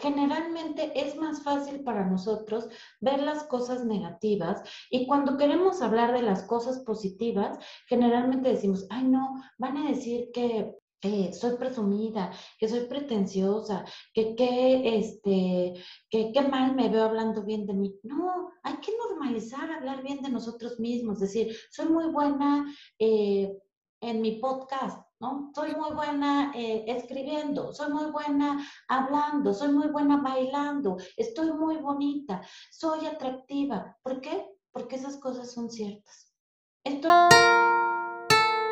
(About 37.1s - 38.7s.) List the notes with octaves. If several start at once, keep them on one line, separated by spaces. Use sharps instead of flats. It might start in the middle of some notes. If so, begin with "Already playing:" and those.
Already playing: F4
A#4
A4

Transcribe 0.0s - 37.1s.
generalmente es más fácil para nosotros ver las cosas negativas y cuando queremos hablar de las cosas positivas, generalmente decimos, ay no, van a decir que que soy presumida, que soy pretenciosa, que qué este, que, mal me veo hablando bien de mí. No, hay que normalizar hablar bien de nosotros mismos, decir, soy muy buena eh, en mi podcast, ¿no? Soy muy buena eh, escribiendo, soy muy buena hablando, soy muy buena bailando, estoy muy bonita, soy atractiva. ¿Por qué? Porque esas cosas son ciertas. Esto